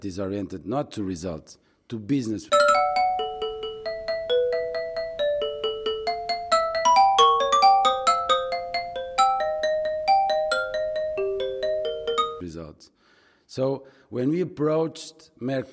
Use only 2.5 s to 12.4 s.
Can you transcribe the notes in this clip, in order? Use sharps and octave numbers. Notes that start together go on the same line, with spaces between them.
D5 E6
F6
E6
F#5
F#5
A4
A4
A4
E5
E5
B4
E5
E5
E5
D5
A4
A4
A4
F5
F5
E5 E6
E5
B5
G5
A#4 C#6
C#5
D6
G5
C5 D#6
F5 E6
C5 D#6
F5
F5
C5
G5 E6
D#5
D#5
D#5
G5
D#5
C5 F6
D#5
D#5
G4
C5
D#5
A#4
A#4
D#6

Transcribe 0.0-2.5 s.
is oriented not to results, to business